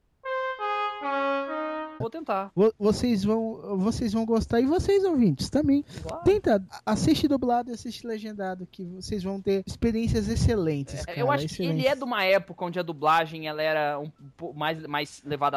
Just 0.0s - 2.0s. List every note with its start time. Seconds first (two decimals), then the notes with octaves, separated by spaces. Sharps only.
0.25 C5
0.59 G#4
1.03 C#4
1.49 D#4